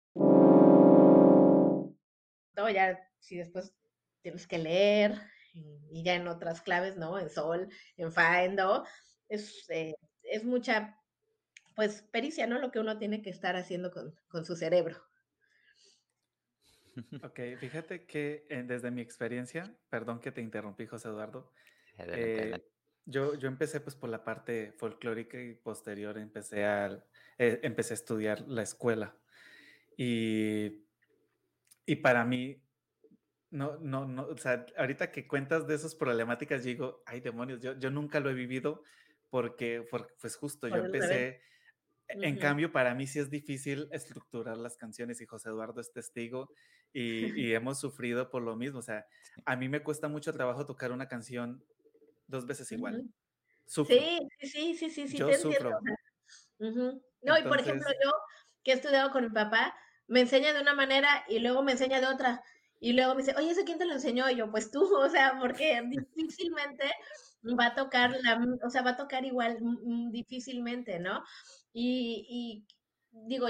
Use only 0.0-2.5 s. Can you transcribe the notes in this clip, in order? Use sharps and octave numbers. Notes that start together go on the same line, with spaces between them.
D3 F3 G3 C4 C#4 D#4